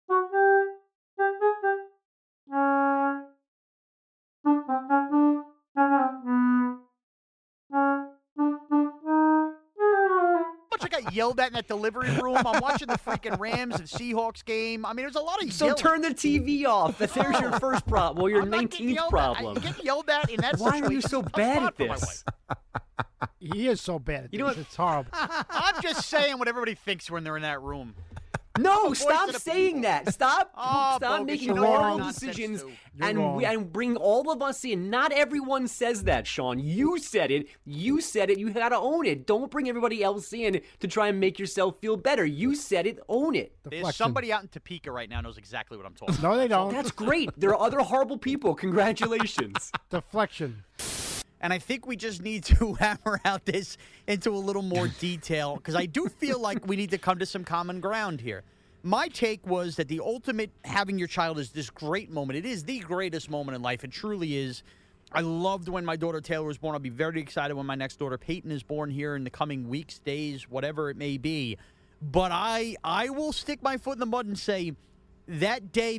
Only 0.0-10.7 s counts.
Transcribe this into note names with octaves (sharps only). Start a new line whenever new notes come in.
F#4
G4
G4
G#4
G4
C#4
D4
C4
C#4
D4
C#4
C#4
C4
B3
C#4
D4
D4
D#4
G#4
G4
F#4
F4
E4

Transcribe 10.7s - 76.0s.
much I got yelled at in that delivery room? I'm watching the freaking Rams and Seahawks game. I mean, there's a lot of yelling. So yelling. turn the TV off. If There's your first problem. Well, your I'm 19th yelled at. problem. I get yelled at in that Why are you so It's a tough bad spot at for my this? Wife. He is so bad at You know what? It's horrible. I'm just saying what everybody thinks when they're in that room. No, stop saying that. Stop, Oh, stop Bogus, making you know moral you're decisions nonsense, too. You're and wrong. we, and bring all of us in. Not everyone says that, Sean. You said it. You said it. You got to own it. Don't bring everybody else in to try and make yourself feel better. You said it. Own it. There's somebody out in Topeka right now knows exactly what I'm talking about. No, they don't. That's great. There are other horrible people. Congratulations. Deflection. And I think we just need to hammer out this into a little more detail because I do feel like we need to come to some common ground here. My take was that the ultimate having your child is this great moment. It is the greatest moment in life. It truly is. I loved when my daughter Taylor was born. I'll be very excited when my next daughter Peyton is born here in the coming weeks, days, whatever it may be. But I I will stick my foot in the mud and say that day